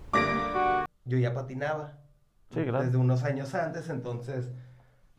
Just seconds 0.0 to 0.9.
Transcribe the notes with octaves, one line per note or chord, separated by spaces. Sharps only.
D3 G3 A#3 D6 A#6 D7
F#4